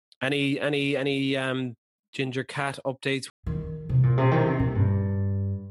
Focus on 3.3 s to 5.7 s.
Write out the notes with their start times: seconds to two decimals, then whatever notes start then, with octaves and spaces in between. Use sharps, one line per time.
3.46 D#3
3.89 C3
4.03 A#2
4.18 C3
4.31 D#3
4.46 C3
4.60 A#2
4.75 G2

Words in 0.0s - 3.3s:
any any any um ginger cat updates?